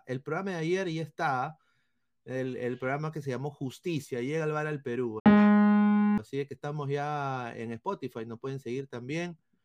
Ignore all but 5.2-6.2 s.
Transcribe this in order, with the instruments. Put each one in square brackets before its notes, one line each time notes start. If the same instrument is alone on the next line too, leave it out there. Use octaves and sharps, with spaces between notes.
[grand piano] G#3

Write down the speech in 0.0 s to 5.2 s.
El programa de ayer ya está. El, programa que se llamó Justicia, llega al bar al Perú.